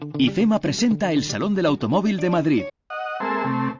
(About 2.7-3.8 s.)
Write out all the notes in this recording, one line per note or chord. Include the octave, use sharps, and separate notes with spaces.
D#5 F#5
G#3 A#3 C4 A4 C5 E5
C3 A3 C4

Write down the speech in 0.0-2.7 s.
IFEMA presenta el Salón del Automóvil de Madrid.